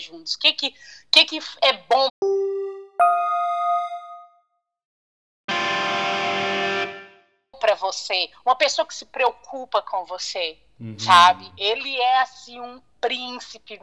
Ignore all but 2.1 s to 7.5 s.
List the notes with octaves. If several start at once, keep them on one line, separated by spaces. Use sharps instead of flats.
G4
F5 D#6
G3 F4